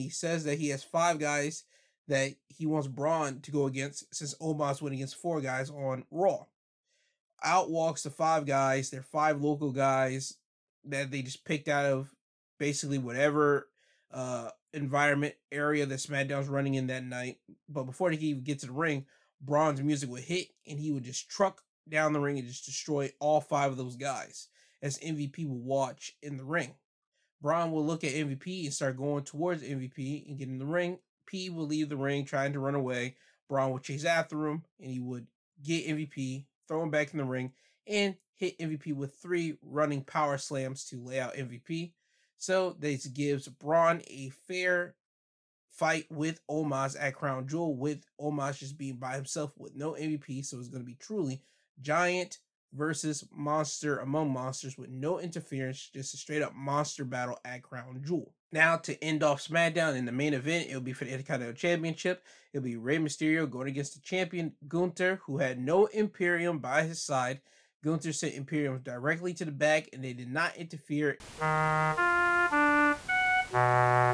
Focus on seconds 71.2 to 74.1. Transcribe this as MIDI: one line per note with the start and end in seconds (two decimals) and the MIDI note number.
71.40 71.91 51
71.97 72.46 65
72.51 72.92 62
73.09 73.40 78
73.53 74.11 47